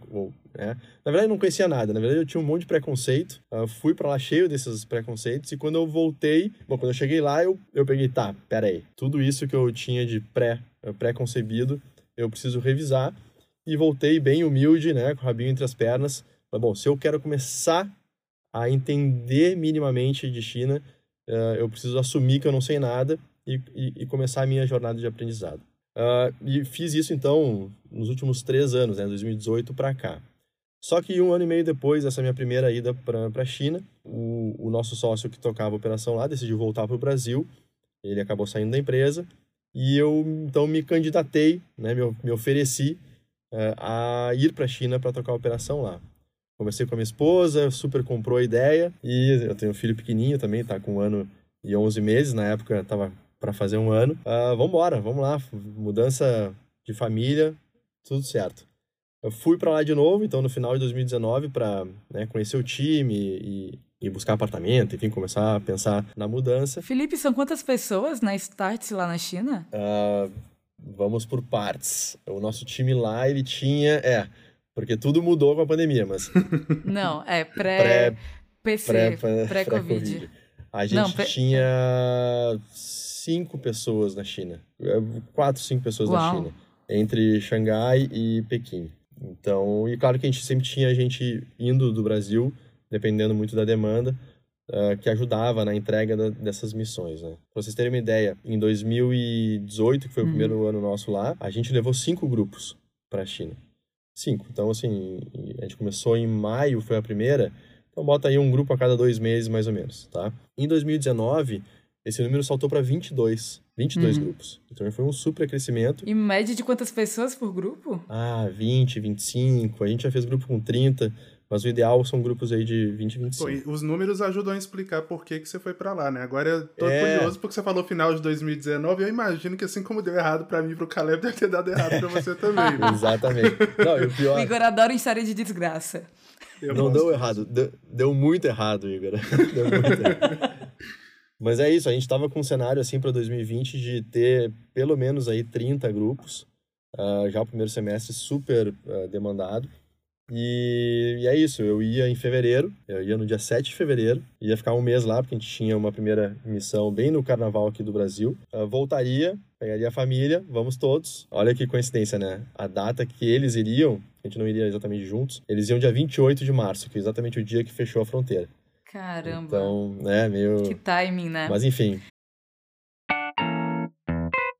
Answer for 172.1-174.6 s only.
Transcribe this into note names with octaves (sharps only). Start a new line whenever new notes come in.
D4 F#5
E3 A#3 C#4 A4 A#5
E2
B4 C5